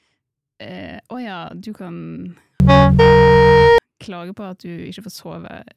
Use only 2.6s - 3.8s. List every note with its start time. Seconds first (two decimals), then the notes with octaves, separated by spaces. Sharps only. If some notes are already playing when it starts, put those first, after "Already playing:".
Already playing: D#2 C#3 F#3
2.68 C#4
2.99 A#4